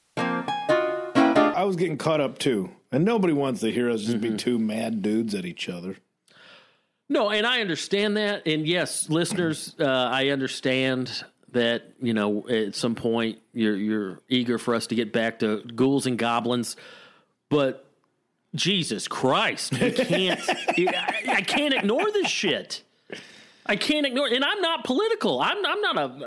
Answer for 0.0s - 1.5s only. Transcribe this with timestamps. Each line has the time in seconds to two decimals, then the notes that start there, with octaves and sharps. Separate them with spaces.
0.17 F3 A#3 C4
0.48 G#5
0.69 F4 F#4 D#5
1.15 A#3 C#4 E4 G#4 B4 G5
1.35 A3 D4 F4 G4 G#4 D#5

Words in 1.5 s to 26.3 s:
I was getting caught up too, and nobody wants to hear us just Mm-hmm. be two mad dudes at each other. No, and I understand that. And yes, listeners, uh, I understand that you know at some point you're you're eager for us to get back to ghouls and goblins, but Jesus Christ, we can't. I, I can't ignore this shit. I can't ignore, it. and I'm not political. I'm I'm not a.